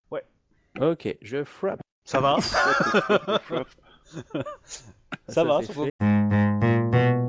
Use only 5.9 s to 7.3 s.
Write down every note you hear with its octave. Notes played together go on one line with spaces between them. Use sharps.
G#2
G#2
A#2
B2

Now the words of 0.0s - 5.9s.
Ok, je frappe. Ça va, ça, va, c'est sur fait.